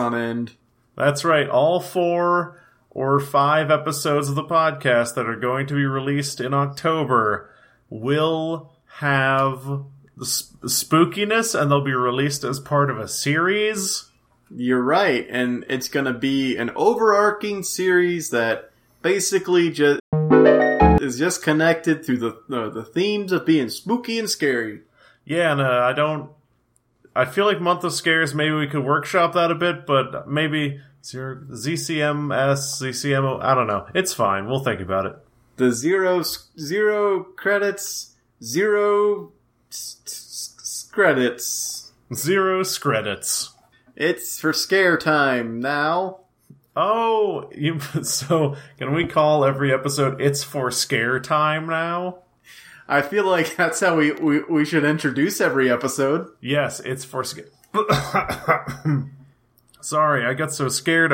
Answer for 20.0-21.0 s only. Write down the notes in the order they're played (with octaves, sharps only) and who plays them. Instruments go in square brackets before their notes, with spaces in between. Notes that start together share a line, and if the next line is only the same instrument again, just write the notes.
[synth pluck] D#3
C4 D#4 F#4 A4 B4
A4 C5 D5 D#5
F#5 A#6
D2 F3 D#4 A4 F#5 G#5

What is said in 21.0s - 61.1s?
is just connected through the uh, the themes of being spooky and scary. Yeah, and uh, I don't. I feel like Month of Scares, maybe we could workshop that a bit, but maybe zero, ZCMS, ZCMO, I don't know. It's fine. We'll think about it. The zero zero credits, zero credits. Zero credits. It's for scare time now. Oh, you, so can we call every episode "It's for Scare Time" now? I feel like that's how we, we, we should introduce every episode. Yes, it's for scare. Sorry, I got so scared